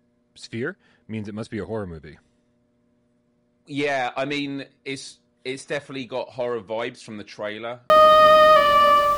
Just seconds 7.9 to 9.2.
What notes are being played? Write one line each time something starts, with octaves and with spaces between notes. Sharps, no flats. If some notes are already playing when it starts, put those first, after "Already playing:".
Already playing: D#5
D5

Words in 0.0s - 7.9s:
sphere means it must be a horror movie. Yeah, I mean, it's it's definitely got horror vibes from the trailer.